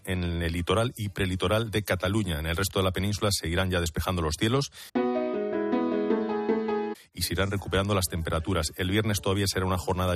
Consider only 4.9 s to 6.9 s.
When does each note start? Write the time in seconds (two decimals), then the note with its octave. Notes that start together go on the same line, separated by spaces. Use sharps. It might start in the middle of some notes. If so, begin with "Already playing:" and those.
4.95 B3 F#4
5.15 D#4
5.33 G#3
5.53 G#3 E4
5.72 B3
5.92 G#3
6.10 A3
6.29 G#4
6.49 A3
6.68 G#4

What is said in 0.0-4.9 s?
en el litoral y prelitoral de Cataluña. En el resto de la península se irán ya despejando los cielos